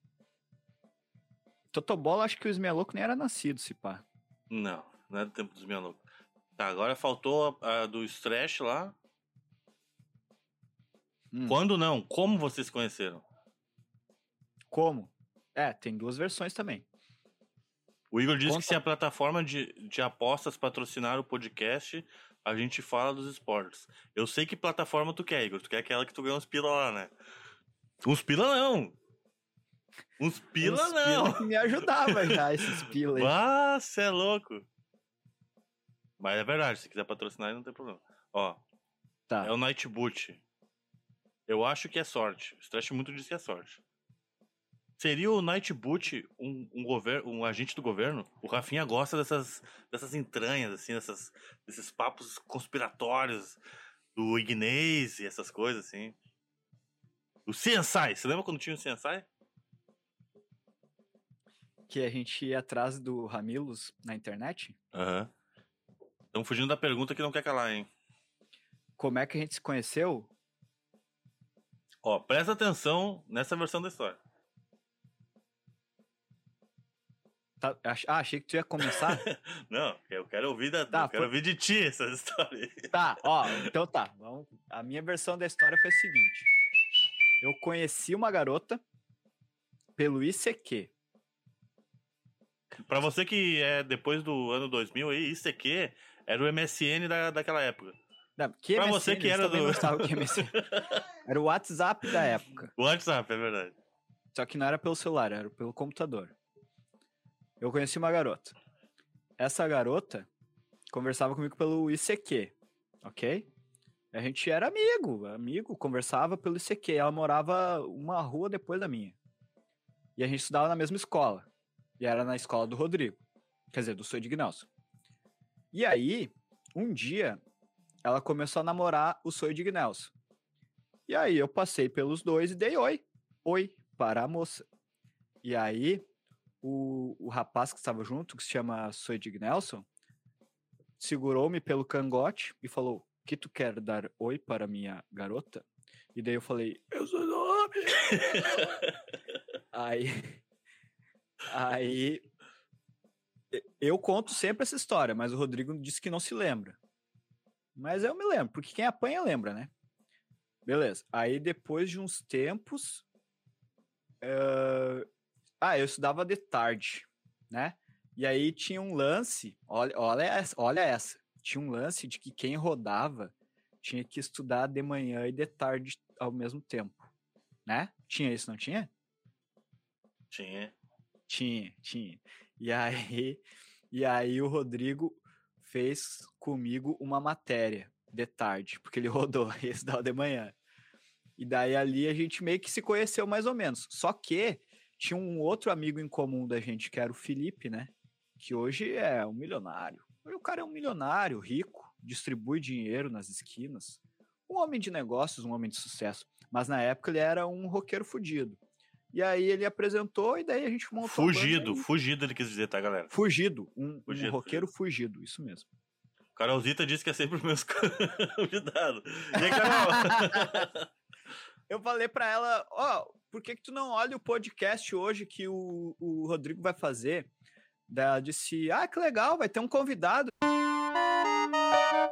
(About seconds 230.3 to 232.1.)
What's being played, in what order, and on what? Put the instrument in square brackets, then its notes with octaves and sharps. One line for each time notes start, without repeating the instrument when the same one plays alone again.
[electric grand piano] D4 [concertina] C6
[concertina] F4 B5
G#4 A#5
D#5 A#5
[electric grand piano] D5 F#5
[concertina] D#4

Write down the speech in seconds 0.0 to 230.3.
Totobola, acho que o Esmeloco nem era nascido, se pá. Não, não é do tempo dos loucos. Tá, agora faltou a, a do Stretch lá. Hum, Quando não? Como vocês se conheceram? Como? É, tem duas versões também. O Igor disse Conta- que se a plataforma de, de apostas patrocinar o podcast, a gente fala dos esportes. Eu sei que plataforma tu quer, Igor. Tu quer aquela que tu ganha uns pila lá, né? Uns pila não! Uns pila Uns não! pila que me ajudava já, esses pila aí. Ah, cê é louco! Mas é verdade, se quiser patrocinar não tem problema. Ó, Tá. É o Night Boot. Eu acho que é sorte. O Stretch muito diz que é sorte. Seria o Night Boot um, um, gover um agente do governo? O Rafinha gosta dessas, dessas entranhas, assim, dessas, desses papos conspiratórios do Ignez e essas coisas, assim. O CSI, você lembra quando tinha o CSI? Que a gente ia atrás do Ramilos na internet. Aham. Estamos fugindo da pergunta que não quer calar, hein? Como é que a gente se conheceu? Ó, presta atenção nessa versão da história. Tá, ah, achei que tu ia começar. Não, eu quero ouvir, da, Tá, quero foi- ouvir de ti essa história. aí. Tá, ó, então tá. Vamos... A minha versão da história foi a seguinte: eu conheci uma garota pelo ICQ. Pra você que é depois do ano 2000 aí, ICQ era o MSN da, daquela época. Não, que Pra MSN, você que era do- que. Era o WhatsApp da época. O WhatsApp, é verdade. Só que não era pelo celular, era pelo computador. Eu conheci uma garota. Essa garota conversava comigo pelo ICQ, ok? A gente era amigo, amigo, conversava pelo ICQ. Ela morava uma rua depois da minha. E a gente estudava na mesma escola. E era na escola do Rodrigo. Quer dizer, do seu Ignalson. E aí, um dia, ela começou a namorar o Sou Ignalson. E aí eu passei pelos dois e dei oi. Oi para a moça. E aí, o, o rapaz que estava junto, que se chama Soedig Nelson, segurou-me pelo cangote e falou: Que tu quer dar oi para minha garota? E daí eu falei: Eu sou nome. aí. Aí. Eu conto sempre essa história, mas o Rodrigo disse que não se lembra. Mas eu me lembro, porque quem apanha lembra, né? Beleza. Aí depois de uns tempos. eh, Ah, eu estudava de tarde, né? E aí tinha um lance. Olha, olha, essa, olha essa. Tinha um lance de que quem rodava tinha que estudar de manhã e de tarde ao mesmo tempo, né? Tinha isso, não tinha? Tinha. Tinha, tinha. E aí, e aí o Rodrigo fez comigo uma matéria de tarde, porque ele rodou e estudava de manhã. E daí ali a gente meio que se conheceu mais ou menos. Só que tinha um outro amigo em comum da gente, que era o Felipe, né? Que hoje é um milionário. O cara é um milionário, rico, distribui dinheiro nas esquinas. Um homem de negócios, um homem de sucesso. Mas na época ele era um roqueiro fudido. E aí ele apresentou e daí a gente montou. Fugido, fugido ele quis dizer, tá, galera? Fugido. Um, um Fugido, roqueiro fugido. isso mesmo. Carolzita disse que é sempre os meus convidados. E aí, Carol? Eu falei pra ela, ó, por que que tu não olha o podcast hoje que o, o Rodrigo vai fazer? Daí ela disse, ah, que legal, vai ter um convidado.